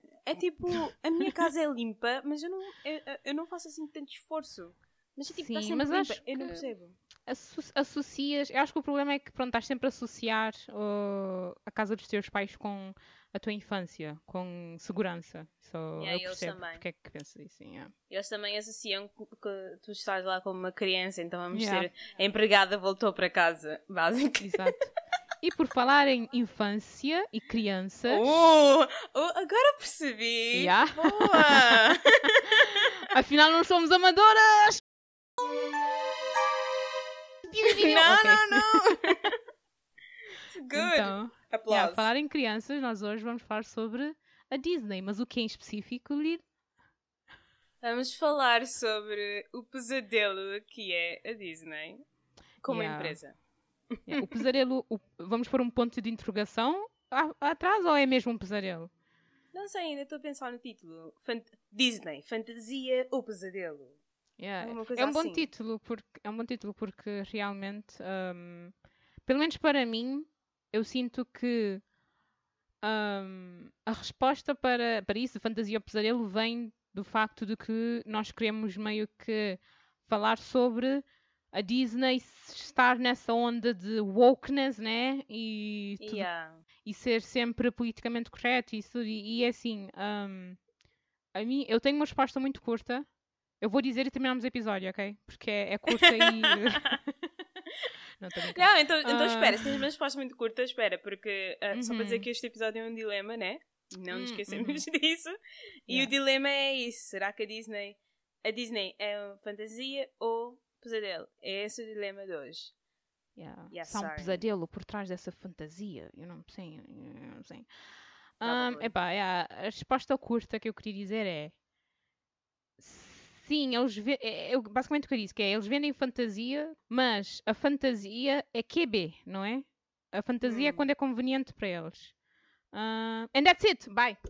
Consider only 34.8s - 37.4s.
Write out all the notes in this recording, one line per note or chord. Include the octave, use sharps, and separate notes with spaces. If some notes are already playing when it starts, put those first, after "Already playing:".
D4 B4 D5 C#6
C5 D#5 A5 B5
G#5 A#5 D6